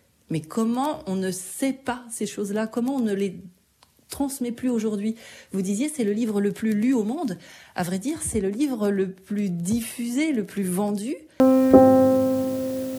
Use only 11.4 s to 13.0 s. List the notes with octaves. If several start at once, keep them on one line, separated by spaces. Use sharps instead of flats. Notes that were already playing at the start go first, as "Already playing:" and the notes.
Already playing: C4
C4